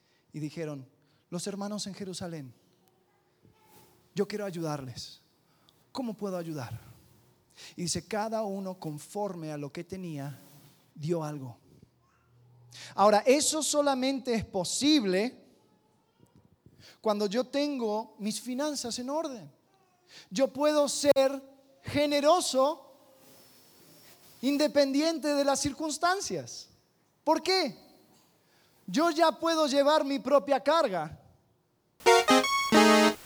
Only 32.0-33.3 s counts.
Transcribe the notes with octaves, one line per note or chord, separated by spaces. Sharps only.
F#4 A#4 F5
C4 G#4 D#5
C#6
A3 D#4 G#4